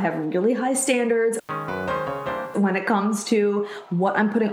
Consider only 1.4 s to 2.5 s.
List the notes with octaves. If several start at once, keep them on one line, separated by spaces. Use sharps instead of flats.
D#3 G#3 C#4
F#2 B4
D#3 G#3 C#4 C5
C#3 C#5
E3 G3 A#3 D4 C5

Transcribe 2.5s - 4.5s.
when it comes to what I'm putting